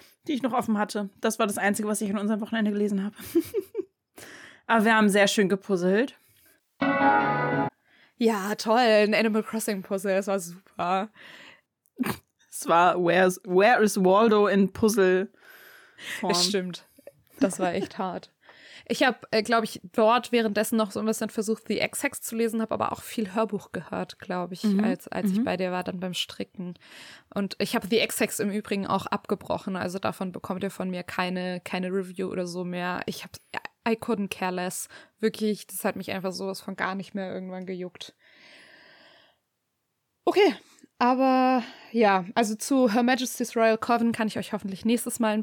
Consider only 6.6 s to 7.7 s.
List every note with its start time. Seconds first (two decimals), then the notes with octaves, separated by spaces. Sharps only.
6.82 C#4 E5 F#5
7.00 C#4 D#4 G#4 A#4
7.19 D2 B3 B4 F5
7.53 C#3 E3